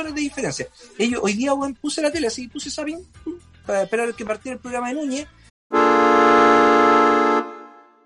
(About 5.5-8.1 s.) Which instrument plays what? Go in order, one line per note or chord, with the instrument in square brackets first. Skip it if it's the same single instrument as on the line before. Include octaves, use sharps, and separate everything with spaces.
[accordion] A#3 D4 F4 G#4 A4